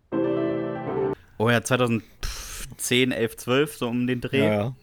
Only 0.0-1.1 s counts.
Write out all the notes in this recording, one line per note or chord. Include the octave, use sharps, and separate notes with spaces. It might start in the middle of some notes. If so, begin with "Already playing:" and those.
C3 E3 A3 E4 C5
D5
E5
D5
G4
D2 C3 G3 A4
A4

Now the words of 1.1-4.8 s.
Oh ja, 2010, 11, 12, so um den Dreh. Ja, ja.